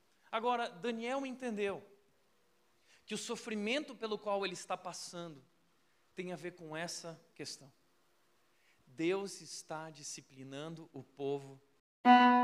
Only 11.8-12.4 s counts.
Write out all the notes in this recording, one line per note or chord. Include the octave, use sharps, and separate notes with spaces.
B3